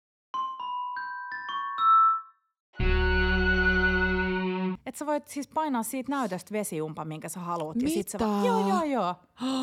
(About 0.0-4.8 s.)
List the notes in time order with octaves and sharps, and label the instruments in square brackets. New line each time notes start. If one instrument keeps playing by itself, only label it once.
[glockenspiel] C6
B5
G6
A6
C#6
E6
[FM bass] D1 [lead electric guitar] F#3 [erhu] F#6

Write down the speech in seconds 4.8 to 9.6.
Että sä voit siis painaa siitä näytöstä vesiumpa, minkä sä haluat. Ja sit sä Mitä? va- joo, joo, joo.